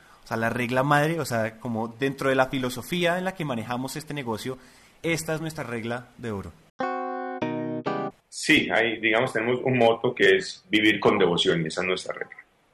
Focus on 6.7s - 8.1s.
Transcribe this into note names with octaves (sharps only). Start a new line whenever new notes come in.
C4 F#4
B2 D#3 D#4
C#3 E3 G3 G#3 B3 G4